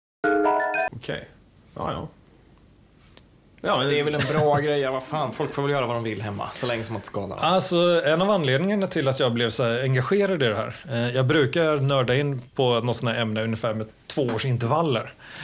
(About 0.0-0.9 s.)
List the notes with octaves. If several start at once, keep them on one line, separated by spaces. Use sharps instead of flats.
D#4 G#4 A4 F5 F6 F#6
D#5 E5 F#5 A#5 B5
A6
E5 F#5 G6 D#7